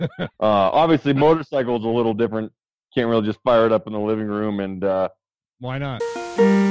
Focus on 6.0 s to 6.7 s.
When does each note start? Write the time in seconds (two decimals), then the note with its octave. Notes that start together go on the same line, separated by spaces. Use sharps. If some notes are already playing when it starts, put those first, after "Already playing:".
Already playing: A#4
6.16 F4
6.38 G3 A#4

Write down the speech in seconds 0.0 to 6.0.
uh, obviously, motorcycles a little different. Can't really just fire it up in the living room and uh, why not?